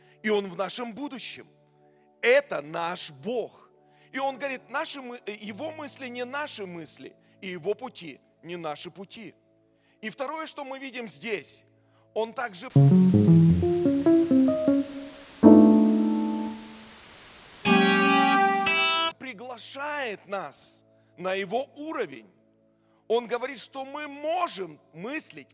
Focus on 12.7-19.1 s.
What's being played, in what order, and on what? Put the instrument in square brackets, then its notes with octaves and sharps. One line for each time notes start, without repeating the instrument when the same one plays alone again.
[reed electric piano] C#3
F#3
G#2
E3
F2
F4
C#4
E4
C4
D#5
C#4
[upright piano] A3 B3 D4 D#4 F4
[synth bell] F#3 G#3 A#3 [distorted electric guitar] C#4 G#5 [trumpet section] G4
[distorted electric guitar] E4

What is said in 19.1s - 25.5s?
приглашает нас на Его уровень. Он говорит, что мы можем мыслить